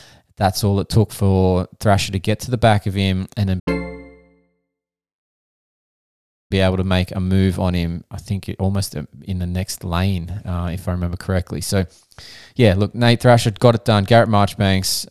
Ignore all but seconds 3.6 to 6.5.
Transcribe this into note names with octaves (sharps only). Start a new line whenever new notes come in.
C2 F3 C#4 A4 C5 C7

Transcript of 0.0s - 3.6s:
that's all it took for Thrasher to get to the back of him and then